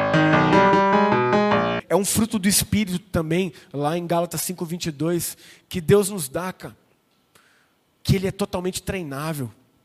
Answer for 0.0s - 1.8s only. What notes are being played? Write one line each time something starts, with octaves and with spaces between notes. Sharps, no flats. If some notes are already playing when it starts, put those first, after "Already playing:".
Already playing: G#1
D#3
B1
G3
G3
G#3
B2
G#3
A#1